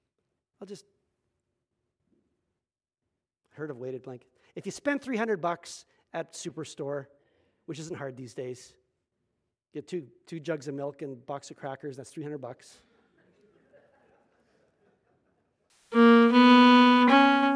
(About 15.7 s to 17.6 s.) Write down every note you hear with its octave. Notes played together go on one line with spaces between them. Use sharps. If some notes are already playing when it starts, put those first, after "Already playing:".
A#3
B3
C#4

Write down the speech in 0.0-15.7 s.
I'll just heard of weighted blanket. If you spend 300 bucks at Superstore, which isn't hard these days. Get two, two jugs of milk and box of crackers, that's 300 bucks.